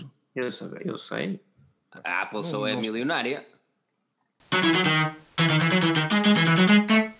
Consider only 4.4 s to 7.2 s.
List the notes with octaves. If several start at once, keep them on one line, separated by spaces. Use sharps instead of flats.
F#3
E3
F#3
D#3
E3
D#3
E3
F#3
E3
D#3
G#3
G#3
E3
E3
F#3
G#3
A3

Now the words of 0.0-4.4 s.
acham? Eu sei, eu sei. A Apple só é milionária.